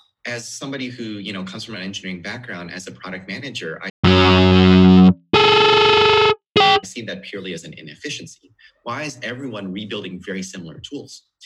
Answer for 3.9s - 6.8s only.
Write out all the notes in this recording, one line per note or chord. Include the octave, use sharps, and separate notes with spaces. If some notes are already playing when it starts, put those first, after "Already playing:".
F#2 F#3
G#4 A4
G#4 G5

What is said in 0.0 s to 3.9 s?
as somebody who you know comes from an engineering background as a product manager i